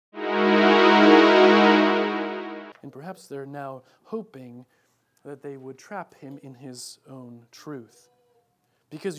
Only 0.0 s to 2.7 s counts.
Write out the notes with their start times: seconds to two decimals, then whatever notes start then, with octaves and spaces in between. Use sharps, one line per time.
0.12 G#3 D#4 E4 F#4 A#4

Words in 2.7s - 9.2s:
And perhaps they're now hoping that they would trap him in his own truth. Because